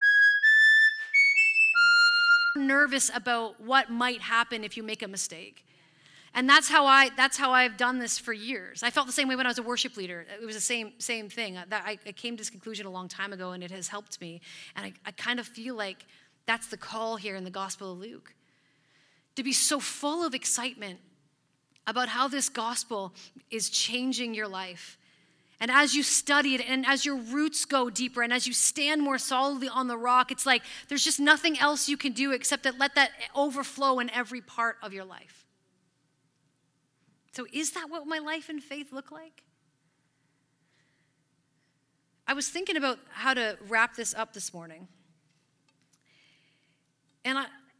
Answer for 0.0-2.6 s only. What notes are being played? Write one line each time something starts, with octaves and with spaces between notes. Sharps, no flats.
G#6
A6
C#7
E7
F6